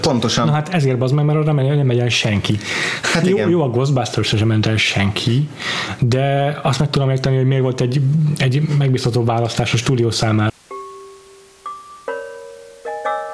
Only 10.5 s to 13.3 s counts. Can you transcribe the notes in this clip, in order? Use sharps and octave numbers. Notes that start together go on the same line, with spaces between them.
G4
D6
A#4 C#5 D5 B5
A#4 D#5 G#5
C#5 D#5 G#5 D6 E6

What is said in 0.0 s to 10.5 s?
Pontosan. Na hát ezért az meg, mert arra nem megy el senki. Hát jó, igen. jó, a Ghostbusters sem ment el senki, de azt meg tudom érteni, hogy miért volt egy, egy megbízható választás a stúdió számára.